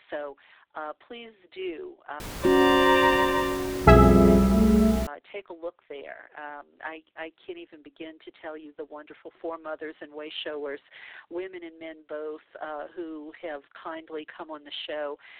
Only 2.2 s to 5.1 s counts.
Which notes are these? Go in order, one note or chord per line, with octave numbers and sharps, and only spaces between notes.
C#4 F#4 C5 D5 A#5
B1 F2 G3 G#4 E5
A3